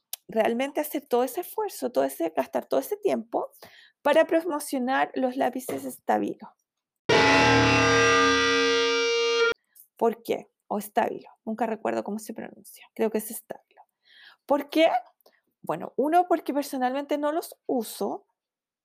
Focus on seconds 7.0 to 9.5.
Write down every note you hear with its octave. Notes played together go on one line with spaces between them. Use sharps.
A#4 E5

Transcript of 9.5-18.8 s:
¿Por qué? o estabilo. Nunca recuerdo cómo se pronuncia. Creo que es estabilo. ¿Por qué? Bueno, uno, porque personalmente no los uso.